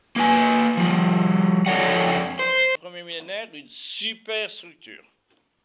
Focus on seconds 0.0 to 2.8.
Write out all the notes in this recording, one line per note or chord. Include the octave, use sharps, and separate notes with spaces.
A#3 B4 G#5
F3 G3
F2 E3 A4 C#5 D5 F#5
C5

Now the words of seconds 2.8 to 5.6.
premier millénaire, une super structure